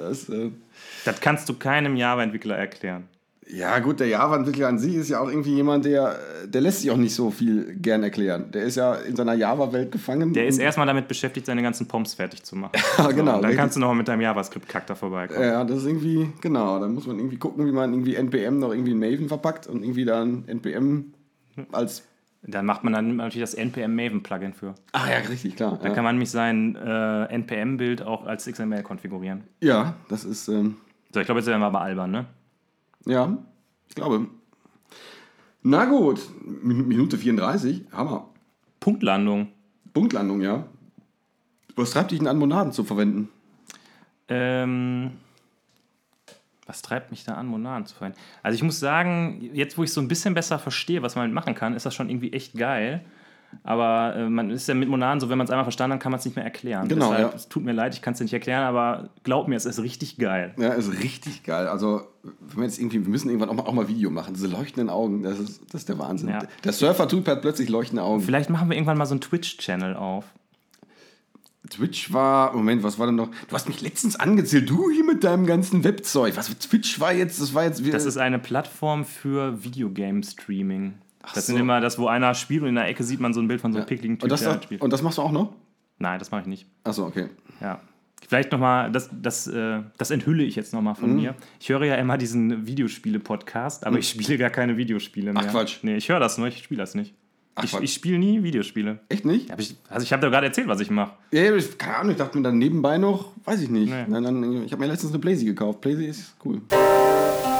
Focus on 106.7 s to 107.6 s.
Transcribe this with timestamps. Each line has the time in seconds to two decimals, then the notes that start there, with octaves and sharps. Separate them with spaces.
106.71 D3 G3 C4 D#4
107.44 C4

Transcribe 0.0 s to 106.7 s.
Das, äh, Das kannst du keinem Java-Entwickler erklären. Ja gut, der Java-Entwickler an sich ist ja auch irgendwie jemand, der, der lässt sich auch nicht so viel gern erklären. Der ist ja in seiner Java-Welt gefangen. Der ist erstmal damit beschäftigt, seine ganzen Pomps fertig zu machen. Ja, genau, So, dann kannst du noch mal mit deinem JavaScript-Kack da vorbeikommen. Ja, das ist irgendwie, genau, da muss man irgendwie gucken, wie man irgendwie NPM noch irgendwie in Maven verpackt und irgendwie dann NPM als, Dann macht man dann natürlich das NPM Maven Plugin für. ah ja, richtig, klar. Da Ja, kann man nämlich sein äh, NPM-Bild auch als XML konfigurieren. ja das ist, ähm, So, ich glaube, jetzt werden wir aber albern, ne? Ja, ich glaube. Na gut, Min- Minute 34, Hammer. Punktlandung. Punktlandung, ja. Was treibt dich denn an, Monaden zu verwenden? Ähm, was treibt mich da an, Monaden zu verwenden? Also ich muss sagen, jetzt wo ich so ein bisschen besser verstehe, was man damit machen kann, ist das schon irgendwie echt geil. Aber äh, man ist ja mit Monaden so, wenn man es einmal verstanden hat, kann man es nicht mehr erklären. Genau, Deshalb, ja. Es tut mir leid, ich kann es dir nicht erklären, aber glaub mir, es ist richtig geil. Ja, ist richtig geil. Also, wenn wir jetzt irgendwie, wir müssen irgendwann auch mal, auch mal Video machen. Diese leuchtenden Augen, das ist, das ist der Wahnsinn. Ja. Der Surfer-Typ hat plötzlich leuchtende Augen. Vielleicht machen wir irgendwann mal so einen Twitch-Channel auf. Twitch war, Moment, was war denn noch? Du hast mich letztens angezählt, du hier mit deinem ganzen Webzeug. Was Twitch war jetzt, das war jetzt wieder. Das ist eine Plattform für Videogame-Streaming. Das so. sind immer das, wo einer spielt und in der Ecke sieht man so ein Bild von so einem pickligen Typ, und, das, der halt spielt. und das machst du auch noch? Nein, das mache ich nicht. Achso, okay. Ja. Vielleicht nochmal, das, das, äh, das enthülle ich jetzt nochmal Mhm. von mir. Ich höre ja immer diesen Videospiele-Podcast, aber ich spiele gar keine Videospiele mehr. Ach, Quatsch. Nee, ich höre das nur, ich spiele das nicht. Ach, ich Quatsch. ich spiele nie Videospiele. Echt nicht? Hab ich, also ich habe dir gerade erzählt, was ich mache. Ja, ja, keine Ahnung, ich dachte mir dann nebenbei noch, weiß ich nicht. Nee. Nein, dann, ich habe mir letztens eine Playsee gekauft. Playsee ist cool.